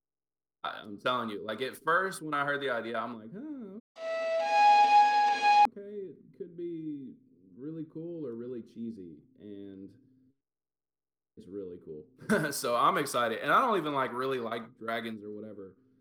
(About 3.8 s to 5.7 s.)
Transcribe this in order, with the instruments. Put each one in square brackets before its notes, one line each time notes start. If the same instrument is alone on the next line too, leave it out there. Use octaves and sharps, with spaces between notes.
[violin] E5
G#5
G#5
G#5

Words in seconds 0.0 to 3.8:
I, I'm telling you, like at first when I heard the idea, I'm like, huh,